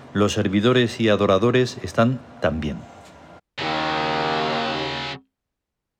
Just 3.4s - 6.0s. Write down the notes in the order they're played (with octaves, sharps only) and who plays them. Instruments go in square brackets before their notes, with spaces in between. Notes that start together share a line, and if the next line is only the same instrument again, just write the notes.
[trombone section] D#2 [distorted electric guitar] C#3 F#3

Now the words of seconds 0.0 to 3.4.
los servidores y adoradores están también.